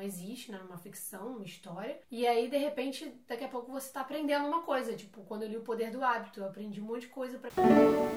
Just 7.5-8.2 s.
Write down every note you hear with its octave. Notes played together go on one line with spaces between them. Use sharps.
F#4
A3
D4
A4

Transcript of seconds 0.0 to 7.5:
existe, né? Numa ficção, uma história. E aí, de repente, daqui a pouco você tá aprendendo uma coisa. Tipo, quando eu li O Poder do Hábito, eu aprendi um monte de coisa pra